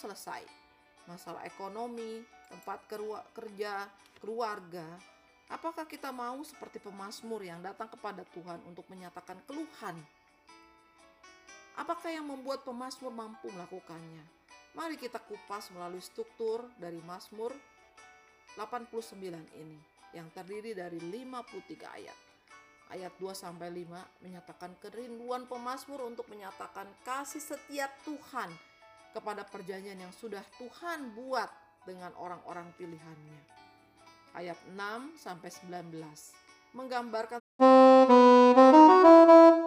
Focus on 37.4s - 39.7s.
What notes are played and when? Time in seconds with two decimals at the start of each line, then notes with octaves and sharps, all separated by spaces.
37.60 C4
38.09 B3
38.56 C4
38.73 D#4
38.88 F#4
39.03 E4
39.28 E4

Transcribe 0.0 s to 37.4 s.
selesai. Masalah ekonomi, tempat kerja, keluarga. Apakah kita mau seperti pemazmur yang datang kepada Tuhan untuk menyatakan keluhan? Apakah yang membuat pemazmur mampu melakukannya? Mari kita kupas melalui struktur dari Mazmur 89 ini yang terdiri dari 53 ayat ayat 2 sampai 5 menyatakan kerinduan pemazmur untuk menyatakan kasih setia Tuhan kepada perjanjian yang sudah Tuhan buat dengan orang-orang pilihannya. Ayat 6 sampai 19 menggambarkan